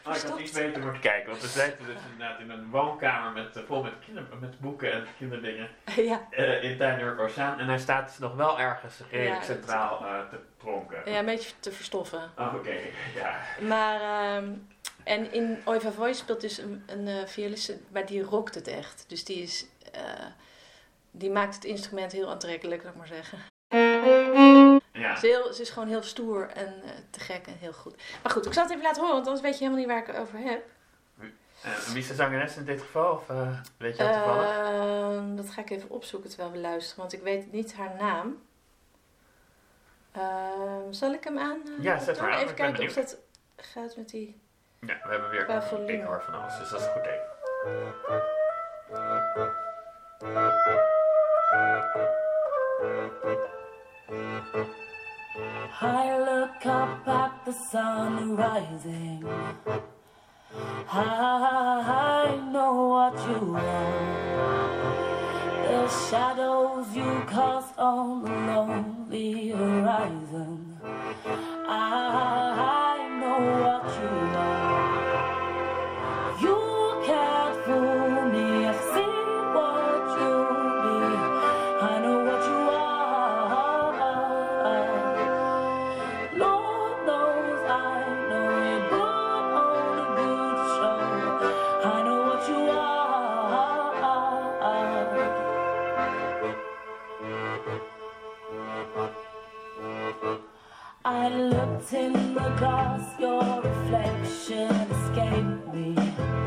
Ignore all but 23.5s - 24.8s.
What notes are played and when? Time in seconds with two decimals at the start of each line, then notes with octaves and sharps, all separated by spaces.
23.72 A#3
24.04 C4
24.35 C#4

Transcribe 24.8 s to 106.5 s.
ja. Ze, is heel- ze is gewoon heel stoer en eh, te gek en heel goed. Maar goed, ik zal het even laten horen, want anders weet je helemaal niet waar ik het over heb. Eh, wie is de zangeres in dit geval? Of weet je dat toevallig? Ehm, dat ga ik even opzoeken terwijl we luisteren, want ik weet niet haar naam. Ehm, zal ik hem aan? Ja, zet maar aan, Even kijken of dat gaat met die. Ja, we hebben weer qua volume. ik hoor van alles, dus dat is een goed teken. I look up at the sun rising. I know what you are. The shadows you cast on the lonely horizon. I know what you are. Glass, your reflection escaped me.